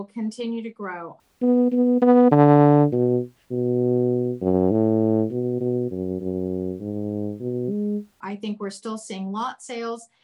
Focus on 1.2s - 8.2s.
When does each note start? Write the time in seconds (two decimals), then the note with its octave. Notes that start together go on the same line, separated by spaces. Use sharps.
1.42 B3
1.72 B3
2.02 B3
2.32 D3
2.92 B2
3.51 B2
4.41 F#2
4.71 A2
5.31 B2
5.61 B2
5.91 F#2
6.21 F#2
6.81 G#2
7.40 B2
7.70 G#3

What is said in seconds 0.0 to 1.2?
continue to grow.